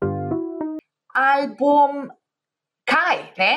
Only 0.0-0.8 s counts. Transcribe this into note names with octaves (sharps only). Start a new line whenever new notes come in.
G2 D3 G3 B3 F4 G4
E4 F#4
D#4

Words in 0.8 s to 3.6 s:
ali bom kaj.